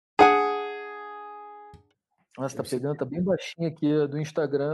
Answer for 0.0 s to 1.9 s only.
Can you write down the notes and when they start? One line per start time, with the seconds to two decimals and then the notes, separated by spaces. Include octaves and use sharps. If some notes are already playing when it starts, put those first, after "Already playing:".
0.19 D4 G#4 F#5 G#5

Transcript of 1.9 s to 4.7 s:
Nossa, tá pegando, tá bem baixinho aqui do Instagram.